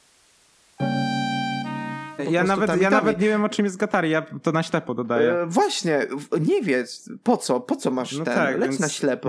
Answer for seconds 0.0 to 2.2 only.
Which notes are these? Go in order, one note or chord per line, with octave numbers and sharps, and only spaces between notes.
C#3 G3 A#3 C#4 G5
D#4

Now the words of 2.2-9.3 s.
No, ja nawet, tam, ja nawet nie wiem, o czym jest Gatari, ja to na ślepo dodaję. E, właśnie, nie wiedz, po co, po co masz no ten, tak, leć na ślepo.